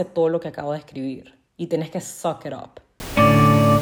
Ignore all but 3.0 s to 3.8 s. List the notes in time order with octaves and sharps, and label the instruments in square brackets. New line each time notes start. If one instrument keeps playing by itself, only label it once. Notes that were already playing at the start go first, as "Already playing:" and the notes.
[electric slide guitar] A2 C#4 [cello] D3 [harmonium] D5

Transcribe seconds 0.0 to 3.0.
todo lo que acabo de escribir. Y tenés que suck it up.